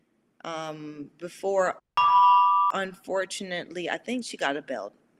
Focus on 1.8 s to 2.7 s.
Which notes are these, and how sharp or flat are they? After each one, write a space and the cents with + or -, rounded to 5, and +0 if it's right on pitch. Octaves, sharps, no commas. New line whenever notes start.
B5 -5 D6 +0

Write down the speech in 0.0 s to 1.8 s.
um, before.